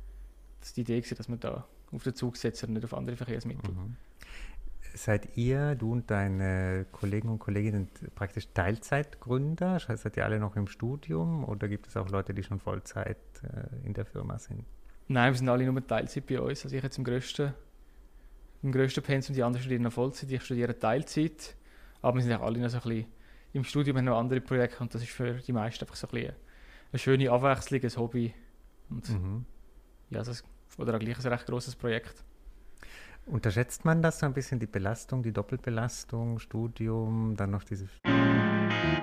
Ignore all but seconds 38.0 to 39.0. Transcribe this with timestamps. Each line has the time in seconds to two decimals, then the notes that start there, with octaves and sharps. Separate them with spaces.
38.05 G#1 A#2 F3 G3 G#3 C#4
38.37 A2
38.70 F3 D#4 G#4
38.84 D#2 E4